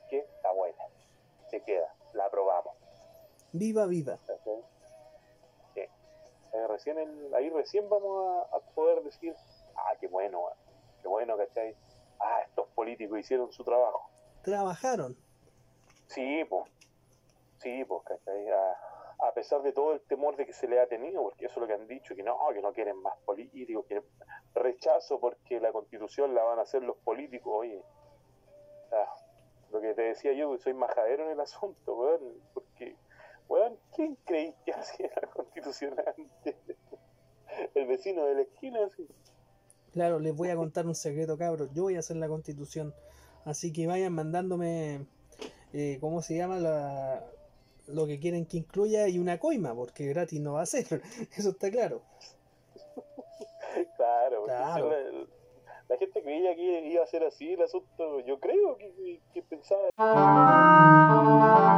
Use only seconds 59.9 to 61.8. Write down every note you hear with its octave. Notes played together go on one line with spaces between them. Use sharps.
A3
D3 G3
C4
F3 D#4
D#3
D3 A3
A3
F3 A3
G3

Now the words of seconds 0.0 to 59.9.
que está buena, se queda, la aprobamos. Viva, viva. Ahí recién, ahí recién vamos a, poder decir, ah, qué bueno, qué bueno, ¿cachai? Ah, estos políticos hicieron su trabajo. Trabajaron. Sí, pues. Sí, pues, ¿cachai? Ah, a pesar de todo el temor de que se le ha tenido, porque eso es lo que han dicho, que no, que no quieren más políticos, que rechazo porque la constitución la van a hacer los políticos, oye, ah, lo que te decía yo, que soy majadero en el asunto, weón, porque, weón, ¿quién creí que hacía la constitución antes? El vecino de la esquina, así. Claro, les voy a contar un secreto, cabros, yo voy a hacer la constitución, así que vayan mandándome, eh, ¿cómo se llama la lo que quieren que incluya y una coima, porque gratis no va a ser, eso está claro. claro, La, gente creía que iba a ser así el asunto, yo creo que, pensaba